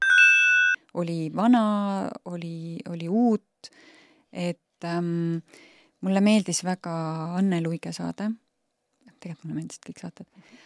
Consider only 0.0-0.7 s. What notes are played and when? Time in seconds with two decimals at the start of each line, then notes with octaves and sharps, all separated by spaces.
0.02 G6
0.10 F#6
0.18 E7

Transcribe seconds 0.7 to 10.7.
oli vana, oli, oli uut, et ähm, mulle meeldis väga Anne Luige saade, tegelikult mulle meeldisid kõik saated,